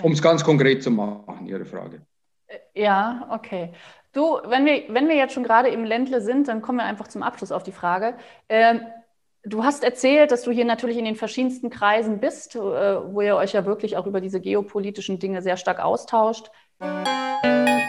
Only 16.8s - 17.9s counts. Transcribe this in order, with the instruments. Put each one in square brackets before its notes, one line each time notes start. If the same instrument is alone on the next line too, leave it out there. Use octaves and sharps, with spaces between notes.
[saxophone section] F#3 D4
[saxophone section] C4 [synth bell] G#5
[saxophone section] D3 D5 [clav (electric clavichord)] B3
[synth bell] G#5 A#6 D#7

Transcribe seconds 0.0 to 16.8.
Um es ganz konkret zu machen, Ihre Frage. Ja, okay. Du, wenn wir, wenn wir jetzt schon gerade im Ländle sind, dann kommen wir einfach zum Abschluss auf die Frage. Ähm, du hast erzählt, dass du hier natürlich in den verschiedensten Kreisen bist, äh, wo ihr euch ja wirklich auch über diese geopolitischen Dinge sehr stark austauscht.